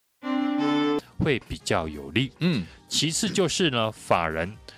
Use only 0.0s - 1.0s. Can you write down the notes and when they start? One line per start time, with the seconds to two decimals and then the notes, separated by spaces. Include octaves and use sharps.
0.23 C4 D4
0.59 D3 A4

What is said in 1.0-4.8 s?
会比较有利。嗯，其次就是呢，法人